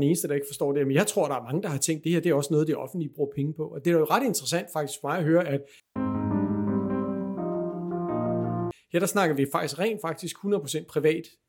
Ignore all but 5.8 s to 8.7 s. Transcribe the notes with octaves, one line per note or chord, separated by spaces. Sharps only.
G#2 C4
G#2
G3 D4
G#2
G3 C4
G3 C4
G3
G3
F3 D#4
F3
F3
F3
A#2 D#4
F3
F3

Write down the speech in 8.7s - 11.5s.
her der snakker vi faktisk rent faktisk 100% privat.